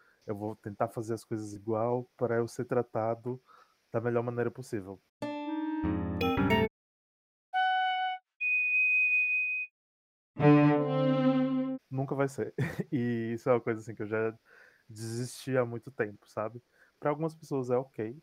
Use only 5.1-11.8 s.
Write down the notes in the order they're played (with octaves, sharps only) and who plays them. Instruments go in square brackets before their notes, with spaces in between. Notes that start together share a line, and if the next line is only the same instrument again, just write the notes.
[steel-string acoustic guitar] D4
[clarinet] D#4
[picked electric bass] F2 G#2
[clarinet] C4 [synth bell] A#4 D#7
[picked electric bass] D1 G2 C3 [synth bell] F#3 [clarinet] C#4
[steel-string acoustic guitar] A3 [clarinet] A#5 [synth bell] C#7
[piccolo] F#5
D#7
[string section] D3
C4